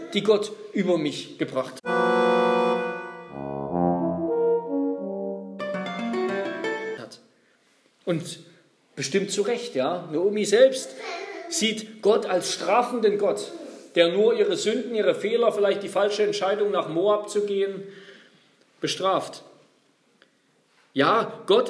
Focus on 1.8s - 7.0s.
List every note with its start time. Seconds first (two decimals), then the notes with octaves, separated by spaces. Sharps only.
1.86 F3 F#3 A#3 B4
3.30 C#2
3.69 F2
4.01 E4
4.29 A#4
4.69 C#4
5.00 G3
5.60 D5
5.74 F#3
5.86 F5
5.99 A#3
6.13 F#4
6.28 G3
6.45 E4
6.64 A4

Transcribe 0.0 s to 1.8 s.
die Gott über mich gebracht